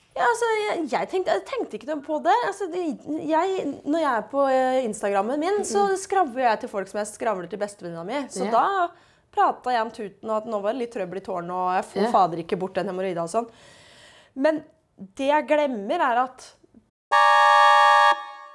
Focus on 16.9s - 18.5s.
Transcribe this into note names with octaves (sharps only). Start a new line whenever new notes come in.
D5 G#5 A#5 C#6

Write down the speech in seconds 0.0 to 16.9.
Ja, altså, jeg, jeg, tenkte, jeg tenkte ikke noe på det. Altså, det jeg, når jeg er på eh, Instagrammen min, så skravler jeg til folk som jeg skravler til bestevenninna mi. Så Ja. da prata jeg om tuten, og at nå var det litt trøbbel i tårnet, og jeg får Ja. fader ikke bort den hemoroida og sånn. Men det jeg glemmer, er at